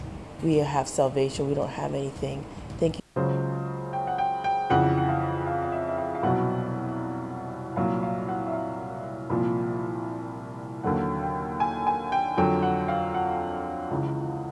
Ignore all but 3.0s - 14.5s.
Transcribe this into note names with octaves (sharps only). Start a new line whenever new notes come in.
C#2 C#3 F#3 C5
G5
F#5
G5
G5
F2 C#3 E3 F#5
F#5
F5
F5
F5
E5
E5
F5
F5
C2 B2 F#3 F#5
C2 A#2 F#3 F5
F5
F#5
E5
F5
C2 A#2 F3
D#2 D3 F#3 F#5
G5
G#5
G#5
G5
F2 D3 F#3 G5
F#5
F5
F#5
C#2 C#3 E3